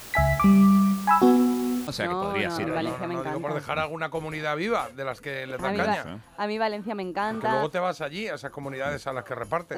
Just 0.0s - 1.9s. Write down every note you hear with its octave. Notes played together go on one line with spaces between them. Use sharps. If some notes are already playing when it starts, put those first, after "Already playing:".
C#2 E5 G#5 B6
G3 D6
G#5 B5 E6
B3 F#4